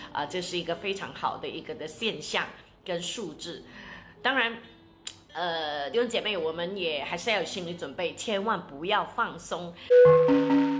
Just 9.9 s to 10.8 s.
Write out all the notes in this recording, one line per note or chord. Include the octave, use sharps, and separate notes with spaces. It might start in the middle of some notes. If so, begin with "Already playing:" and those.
Already playing: B4
D#3
C#4
C#4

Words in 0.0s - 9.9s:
啊，这是一个非常好的一个的现象跟数字。当然，呃，弟兄姐妹，我们也还是要有心理准备，千万不要放松。